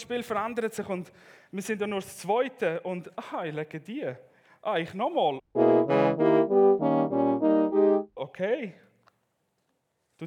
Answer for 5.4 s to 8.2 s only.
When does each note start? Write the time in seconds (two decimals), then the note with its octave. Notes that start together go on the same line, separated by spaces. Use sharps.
5.55 B2 A#3 E4 G#4
5.86 C#3 E3 G#3
6.17 D#3 A#3 E4 G4
6.48 G3 B3 G4
6.79 D#3 G3 A#3 C#4
7.09 A#2 G3 C#4
7.41 G3 A#3 D#4
7.71 G#3 D#4 G4